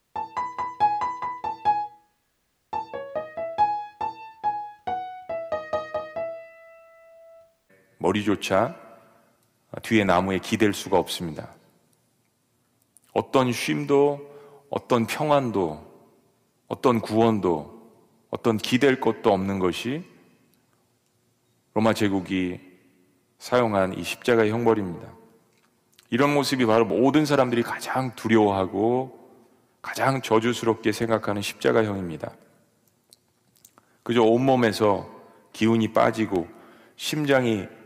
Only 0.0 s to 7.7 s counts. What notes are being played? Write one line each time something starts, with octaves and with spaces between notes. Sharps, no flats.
A5
B5
B5
G#5
B5
B5
A5
G#5
A5
C#5
D#5
E5
G#5
A5
G#5
F#5
E5
D#5
D#5
D#5
E5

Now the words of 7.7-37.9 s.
머리조차 뒤에 나무에 기댈 수가 없습니다. 어떤 쉼도, 어떤 평안도, 어떤 구원도, 어떤 기댈 것도 없는 것이 로마 제국이 사용한 이 십자가의 형벌입니다. 이런 모습이 바로 모든 사람들이 가장 두려워하고 가장 저주스럽게 생각하는 십자가형입니다. 그저 온몸에서 기운이 빠지고 심장이